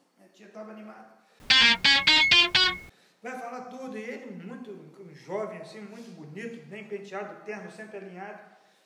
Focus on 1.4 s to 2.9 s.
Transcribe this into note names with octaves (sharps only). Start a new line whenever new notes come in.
C4
A#3
C#4
D#4
F4
F#4